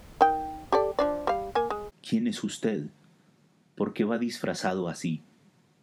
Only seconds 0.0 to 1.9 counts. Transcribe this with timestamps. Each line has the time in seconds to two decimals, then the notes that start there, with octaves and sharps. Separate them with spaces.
0.21 D#3 G5
0.72 G4 A4 D5
0.99 F3 D4 D5
1.27 G3 F5
1.55 A#3 G#5
1.70 G#3